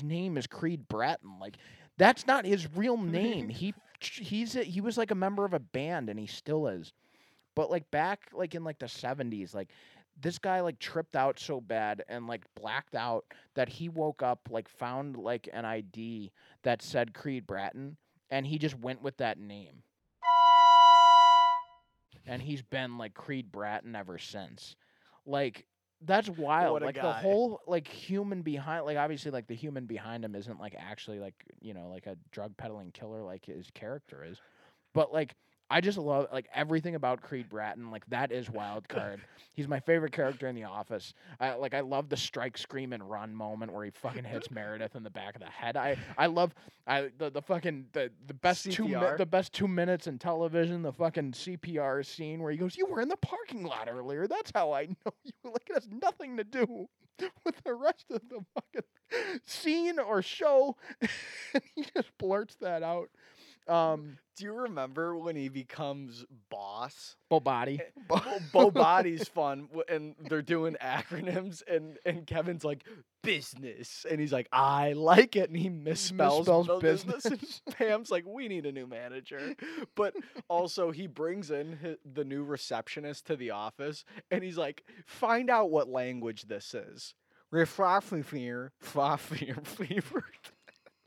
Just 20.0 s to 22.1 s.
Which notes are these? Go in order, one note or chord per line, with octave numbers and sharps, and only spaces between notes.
F5 B5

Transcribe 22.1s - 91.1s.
and he's been like Creed Bratton ever since. Like that's wild. Like the whole like human behind like obviously like the human behind him isn't like actually like, you know, like a drug peddling killer like his character is. But like I just love like everything about Creed Bratton. Like that is wild card. He's my favorite character in The Office. I like I love the strike, scream, and run moment where he fucking hits Meredith in the back of the head. I I love I the, the fucking the, the best two mi- the best two minutes in television. The fucking CPR scene where he goes, "You were in the parking lot earlier. That's how I know you." Like it has nothing to do with the rest of the fucking scene or show. he just blurts that out. Um, Do you remember when he becomes boss? Bo Body. Bo, Bo Body's fun, and they're doing acronyms, and and Kevin's like business, and he's like I like it, and he misspells, Misspells bu- business. and Pam's like we need a new manager, but also he brings in hi the new receptionist to the office, and he's like find out what language this is. Refrafifir, fafir, fever.